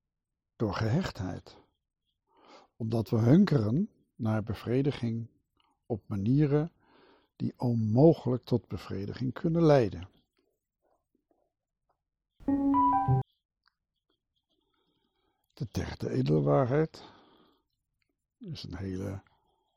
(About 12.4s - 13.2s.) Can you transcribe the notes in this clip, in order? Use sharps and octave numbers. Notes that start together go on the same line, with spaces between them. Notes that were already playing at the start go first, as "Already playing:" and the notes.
C#4
B5
G5
C3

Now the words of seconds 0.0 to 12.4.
door gehechtheid. Omdat we hunkeren naar bevrediging op manieren die onmogelijk tot bevrediging kunnen leiden.